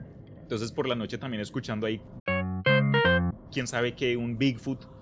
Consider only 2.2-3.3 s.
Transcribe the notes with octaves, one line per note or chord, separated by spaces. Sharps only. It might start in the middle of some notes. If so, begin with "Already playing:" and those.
F#2 C#5
C#3 G#3 C5
A#4
F2 C5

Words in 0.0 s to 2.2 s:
Entonces por la noche también escuchando ahí,